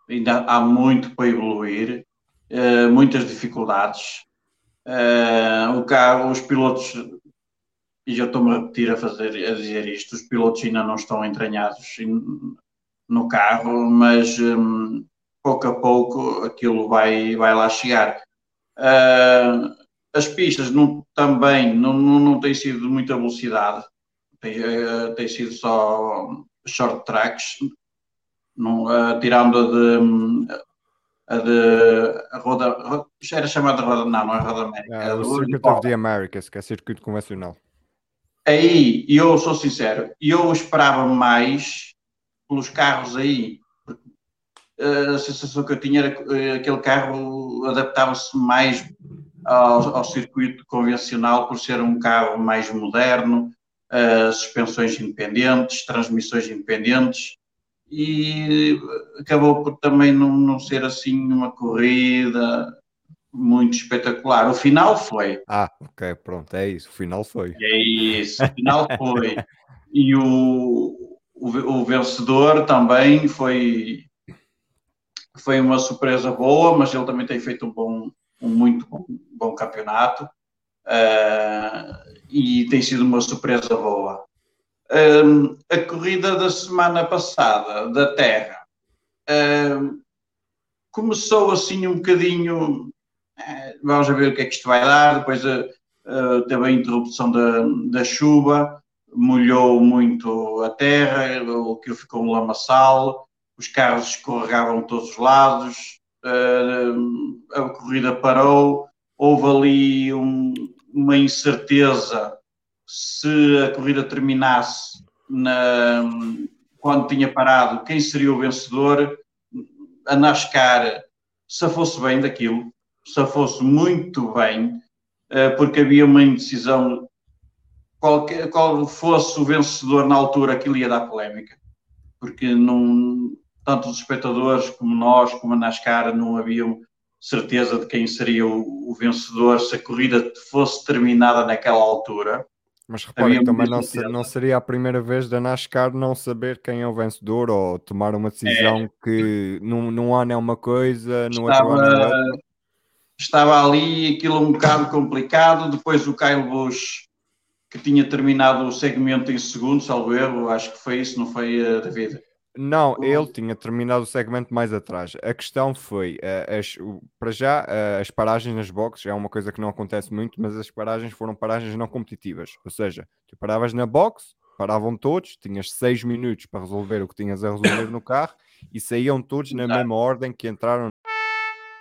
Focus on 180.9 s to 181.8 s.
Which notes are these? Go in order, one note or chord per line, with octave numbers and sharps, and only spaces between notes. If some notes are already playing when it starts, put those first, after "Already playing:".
A4